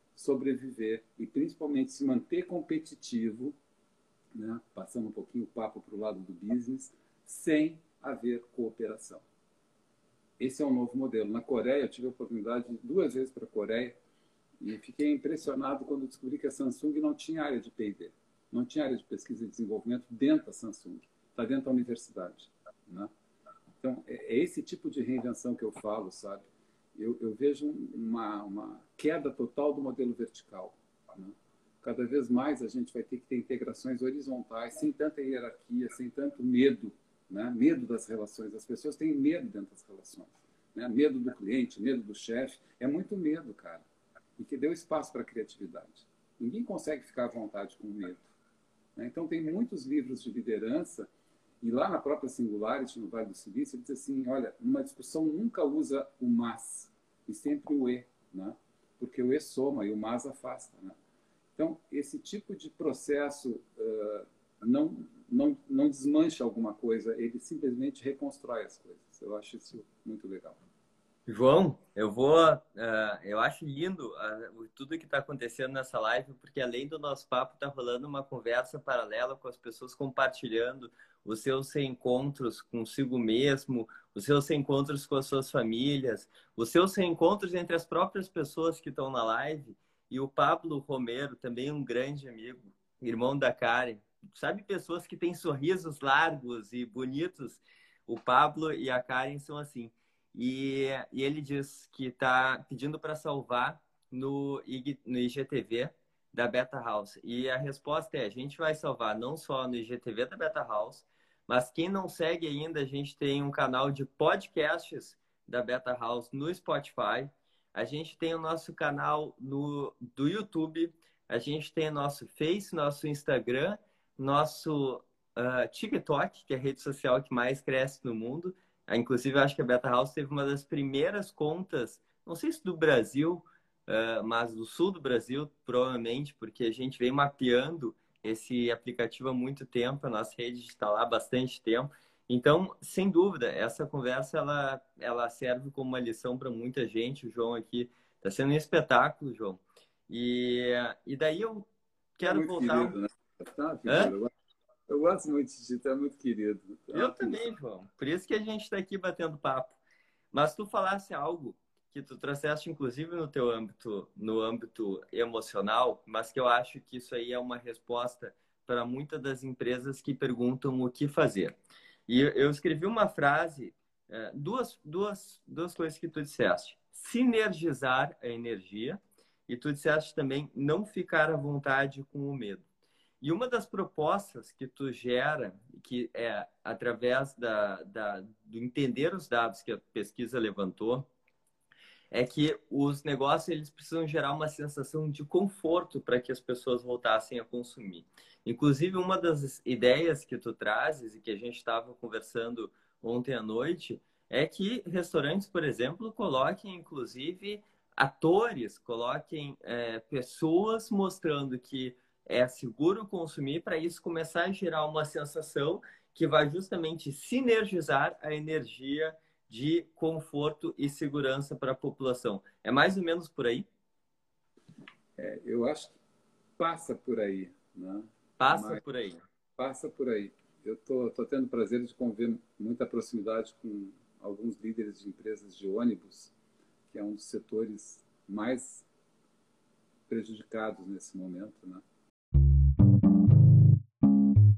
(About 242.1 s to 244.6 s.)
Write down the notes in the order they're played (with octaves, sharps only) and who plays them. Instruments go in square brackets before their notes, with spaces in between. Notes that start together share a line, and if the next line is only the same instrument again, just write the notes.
[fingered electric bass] C#2
G#2 B2 G3 D4
F#3 G#3 D4
G#2 C3 D#3
G#3 C#4
G#2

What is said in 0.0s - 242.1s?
sobreviver e principalmente se manter competitivo, né? passando um pouquinho o papo para o lado do business, sem haver cooperação. Esse é um novo modelo. Na Coreia, eu tive a oportunidade de duas vezes para a Coreia e fiquei impressionado quando descobri que a Samsung não tinha área de P&D, não tinha área de pesquisa e desenvolvimento dentro da Samsung, está dentro da universidade. Né? Então, é, é esse tipo de reinvenção que eu falo, sabe? Eu, eu vejo uma, uma, queda total do modelo vertical. Né? Cada vez mais a gente vai ter que ter integrações horizontais, sem tanta hierarquia, sem tanto medo né? medo das relações. As pessoas têm medo dentro das relações. Né? Medo do cliente, medo do chefe. É muito medo, cara. E que deu espaço para a criatividade. Ninguém consegue ficar à vontade com medo. Né? Então, tem muitos livros de liderança, e lá na própria Singularity, no Vale do Silício, ele diz assim: olha, uma discussão nunca usa o mas, e sempre o e. Né? Por porque o E soma e o mais afasta. Né? Então, esse tipo de processo uh, não, não, não desmancha alguma coisa, ele simplesmente reconstrói as coisas. Eu acho isso muito legal. João, eu vou. Uh, eu acho lindo uh, tudo que está acontecendo nessa live, porque além do nosso papo, está rolando uma conversa paralela com as pessoas compartilhando os seus reencontros consigo mesmo, os seus reencontros com as suas famílias, os seus reencontros entre as próprias pessoas que estão na live. E o Pablo Romero, também um grande amigo, irmão da Karen. Sabe, pessoas que têm sorrisos largos e bonitos. O Pablo e a Karen são assim. E, e ele diz que está pedindo para salvar no, IG, no IGTV da Beta House. E a resposta é: a gente vai salvar não só no IGTV da Beta House, mas quem não segue ainda, a gente tem um canal de podcasts da Beta House no Spotify. A gente tem o nosso canal no, do YouTube. A gente tem nosso Face, nosso Instagram, nosso uh, TikTok, que é a rede social que mais cresce no mundo. Ah, inclusive, eu acho que a Beta House teve uma das primeiras contas, não sei se do Brasil, uh, mas do sul do Brasil, provavelmente, porque a gente vem mapeando esse aplicativo há muito tempo, a nossa rede está lá há bastante tempo. Então, sem dúvida, essa conversa ela, ela serve como uma lição para muita gente. O João aqui está sendo um espetáculo, João. E, e daí eu quero muito voltar. Querido, né? tá, eu gosto muito de ti, tu é muito querido. Eu também, João. Por isso que a gente está aqui batendo papo. Mas tu falasse algo que tu trouxeste, inclusive, no teu âmbito, no âmbito emocional, mas que eu acho que isso aí é uma resposta para muitas das empresas que perguntam o que fazer. E eu escrevi uma frase, é, duas, duas, duas coisas que tu disseste. Sinergizar a energia e tu disseste também não ficar à vontade com o medo. E uma das propostas que tu gera, que é através da, da, do entender os dados que a pesquisa levantou, é que os negócios eles precisam gerar uma sensação de conforto para que as pessoas voltassem a consumir. Inclusive, uma das ideias que tu trazes e que a gente estava conversando ontem à noite é que restaurantes, por exemplo, coloquem, inclusive, atores, coloquem é, pessoas mostrando que é seguro consumir para isso começar a gerar uma sensação que vai justamente sinergizar a energia de conforto e segurança para a população. É mais ou menos por aí? É, eu acho que passa por aí. Né? Passa Mas, por aí. Passa por aí. Eu tô, tô tendo o prazer de conviver muita proximidade com alguns líderes de empresas de ônibus, que é um dos setores mais prejudicados nesse momento, né?